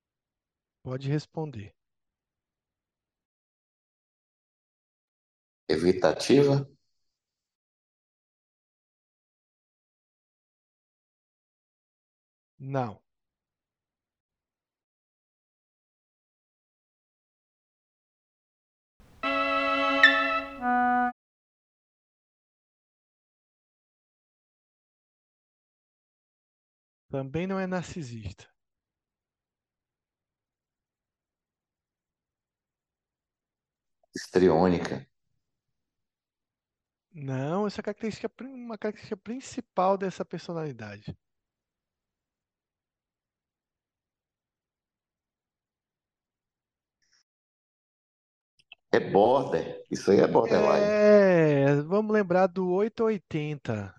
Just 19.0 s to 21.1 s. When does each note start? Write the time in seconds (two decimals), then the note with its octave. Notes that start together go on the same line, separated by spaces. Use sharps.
19.23 C#4 E5
20.03 A6
20.59 B3